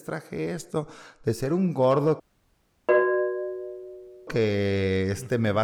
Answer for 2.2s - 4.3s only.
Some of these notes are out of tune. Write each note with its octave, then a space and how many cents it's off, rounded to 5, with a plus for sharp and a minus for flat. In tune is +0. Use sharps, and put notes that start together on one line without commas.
F#4 +0 B4 -35 D5 +35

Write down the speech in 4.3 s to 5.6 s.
que este me va